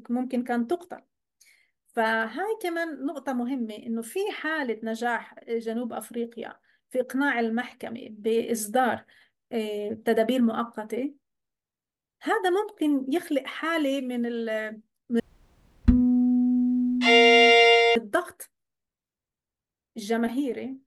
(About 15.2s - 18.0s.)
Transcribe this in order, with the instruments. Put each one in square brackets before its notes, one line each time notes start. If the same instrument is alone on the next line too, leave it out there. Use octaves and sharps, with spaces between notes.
[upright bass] B3
[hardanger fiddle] A#4 F5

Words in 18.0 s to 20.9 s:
الضغط الجماهيري